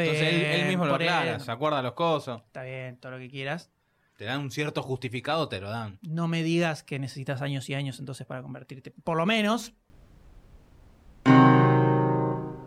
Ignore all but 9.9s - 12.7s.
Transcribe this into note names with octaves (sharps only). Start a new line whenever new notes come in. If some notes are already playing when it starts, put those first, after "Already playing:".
C3 D#3 F#3